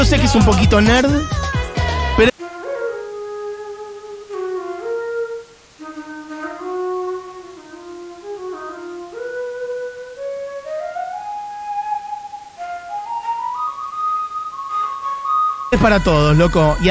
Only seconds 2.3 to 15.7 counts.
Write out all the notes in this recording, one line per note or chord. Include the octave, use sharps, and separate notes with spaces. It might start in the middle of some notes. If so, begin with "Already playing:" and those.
F4
F4
C#5
A#4
G#4
G#4
F#4
F4
A#4
D#4
D#4
D#4
F4
F#4
F#4
F4
D#4
F4
G#4
F#4
D#4
F4
A#4
B4
B4
C#5
D#5
F5
F#5
G#5
F5
G#5
A#5
A#5
B5
D#6
C#6
D#6
D#6
C#6
D#6
C#6
C#6
D#6
C#6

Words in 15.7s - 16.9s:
es para todos, loco. Y